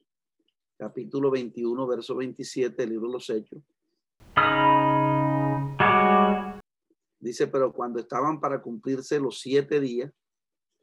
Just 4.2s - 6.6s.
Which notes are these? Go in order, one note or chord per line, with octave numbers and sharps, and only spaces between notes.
C#3 D#4 B5 D#6 F6
G3 G#3 F#4 C#5 D6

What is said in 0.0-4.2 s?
capítulo 21, verso 27, el libro de los Hechos,